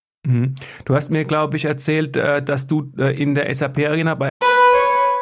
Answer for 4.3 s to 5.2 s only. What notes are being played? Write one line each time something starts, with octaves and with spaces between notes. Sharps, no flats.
B4
C#5